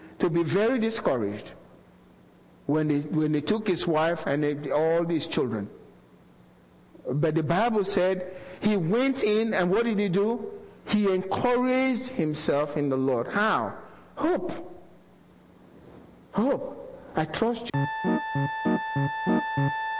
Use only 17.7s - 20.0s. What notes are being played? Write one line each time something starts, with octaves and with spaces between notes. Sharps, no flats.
C#3 A5
F#3 A#3 D#4
C#3
F#3 A#3 D#4
C#3
F#3 A#3 D#4
C#3